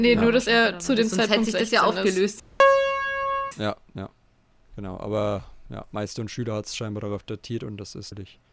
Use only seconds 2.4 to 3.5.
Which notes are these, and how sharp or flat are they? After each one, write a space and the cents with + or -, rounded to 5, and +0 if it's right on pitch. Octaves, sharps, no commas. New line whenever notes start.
C#5 -25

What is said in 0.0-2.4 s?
Nee, nur, dass er zu dem Zeitpunkt hätte sich das ja aufgelöst.